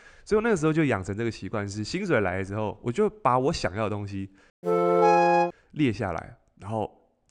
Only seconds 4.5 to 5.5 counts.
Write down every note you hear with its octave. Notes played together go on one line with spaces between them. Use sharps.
F3 A4
G#5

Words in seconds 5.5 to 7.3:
列下来，然后